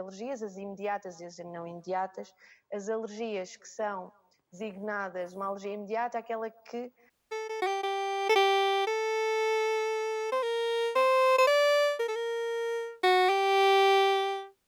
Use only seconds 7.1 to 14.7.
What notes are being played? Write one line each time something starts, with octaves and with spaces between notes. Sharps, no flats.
A4
A4
F#4
G4
G4
A4
G4
A4
C5
A#4
C5
C5
D5
A#4
A4
A#4
F#4
G4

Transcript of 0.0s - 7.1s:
alergias, as imediatas e as não imediatas. As alergias que são designadas uma alergia imediata é aquela que